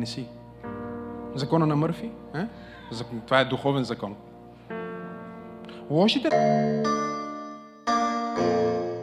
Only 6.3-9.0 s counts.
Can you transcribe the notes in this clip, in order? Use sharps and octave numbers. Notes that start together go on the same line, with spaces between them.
D2 D#5 F5
D4
A#3 D4
F2 A#2